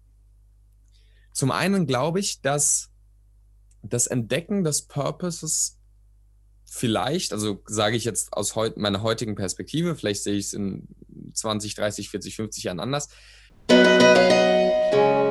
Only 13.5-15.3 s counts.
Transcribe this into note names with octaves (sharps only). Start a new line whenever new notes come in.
F#2 D#3 F#3 B3 B4 D#5
B4 D#5
B4 D#5
C#5 F5
D#5 F#5
F#2 C#3 G#3 C#4